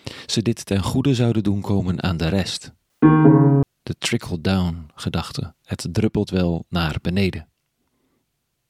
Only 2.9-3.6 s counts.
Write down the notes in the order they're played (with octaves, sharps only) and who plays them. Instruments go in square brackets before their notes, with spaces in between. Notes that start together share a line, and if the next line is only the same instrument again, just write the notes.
[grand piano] D#3
C#3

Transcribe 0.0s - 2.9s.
ze dit ten goede zouden doen komen aan de rest.